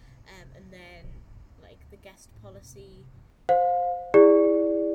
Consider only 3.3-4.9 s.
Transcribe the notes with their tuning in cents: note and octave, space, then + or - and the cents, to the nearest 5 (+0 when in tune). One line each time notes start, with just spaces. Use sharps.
C5 +0 F5 +25
E4 +0 G#4 -25 D5 +0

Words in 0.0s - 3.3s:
um, and then like the guest policy,